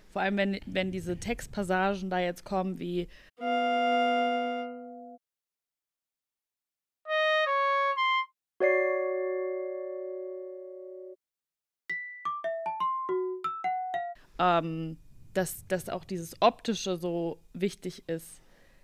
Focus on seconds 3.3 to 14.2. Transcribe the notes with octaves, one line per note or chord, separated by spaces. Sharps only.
B3 F5
D#5
C#5
C6
F#4 C#5 D5 C7
B6
D6
E5
A5
C6
F#4
E6
F#5
F5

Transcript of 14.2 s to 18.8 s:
ähm, dass, dass auch dieses Optische so wichtig ist.